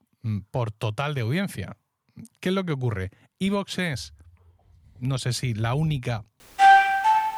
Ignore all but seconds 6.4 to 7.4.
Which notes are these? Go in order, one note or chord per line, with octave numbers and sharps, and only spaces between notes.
G5
A5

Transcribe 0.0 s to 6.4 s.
mm, por total de audiencia. ¿Qué es lo que ocurre? iVoox es no sé si la única